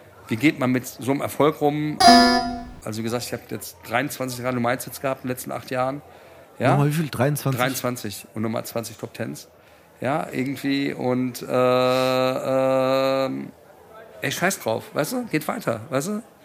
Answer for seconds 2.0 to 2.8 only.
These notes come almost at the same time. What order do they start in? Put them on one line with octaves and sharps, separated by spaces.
F#4 F4 B3